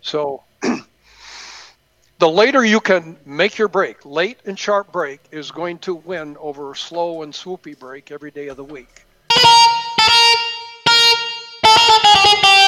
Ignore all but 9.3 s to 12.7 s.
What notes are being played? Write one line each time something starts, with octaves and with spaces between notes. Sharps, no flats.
A#4
B4
A#4
A4
A#4
A#4
A4
A#4
A4
G#4
G4
G#4
G4